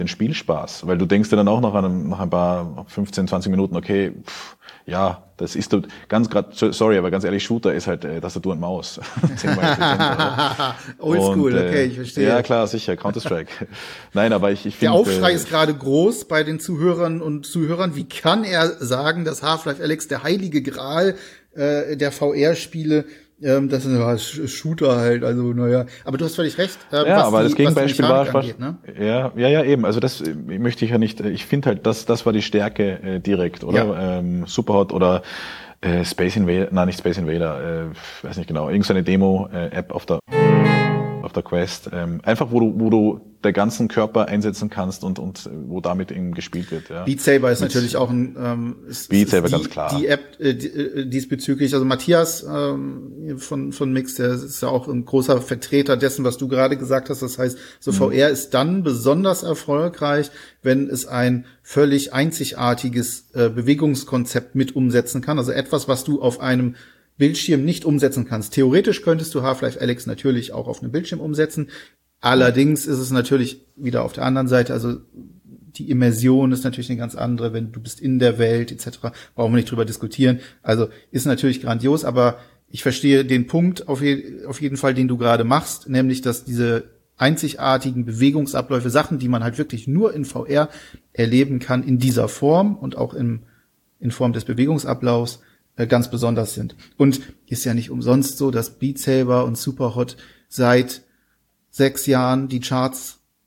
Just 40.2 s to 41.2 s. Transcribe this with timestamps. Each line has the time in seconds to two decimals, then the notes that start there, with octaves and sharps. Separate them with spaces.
40.31 C3 D#3 G#3 A4
40.65 G#4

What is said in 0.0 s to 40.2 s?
den Spielspaß, weil du denkst dir dann auch nach, einem, nach ein paar 15, 20 Minuten, okay, pff, ja, das ist ganz gerade, sorry, aber ganz ehrlich, Shooter ist halt äh, Tastatur und Maus. Oldschool, äh, okay, ich verstehe. Ja, klar, sicher, Counter-Strike. Nein, aber ich, ich finde... Der Aufschrei äh, ist gerade groß bei den Zuhörern und Zuhörern. Wie kann er sagen, dass Half-Life Alex der heilige Gral äh, der VR-Spiele. Ähm, das sind ja Shooter halt, also naja. Aber du hast völlig recht. Äh, ja, aber die, das Gegenbeispiel war, angeht, ne? ja, ja, ja, eben. Also das möchte ich ja nicht. Ich finde halt, das, das war die Stärke äh, direkt, oder? Ja. Ähm, Superhot oder äh, Space Invader, nein, nicht Space Invader, äh, weiß nicht genau, irgendeine Demo-App auf der,